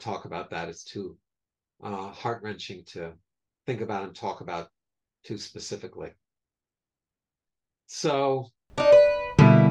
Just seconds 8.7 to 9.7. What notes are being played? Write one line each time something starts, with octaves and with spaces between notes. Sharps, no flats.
D4 D#4
B4
B2 D3 G3 A#3 E4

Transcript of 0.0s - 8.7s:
talk about that. It's too uh, heart wrenching to think about and talk about too specifically. So,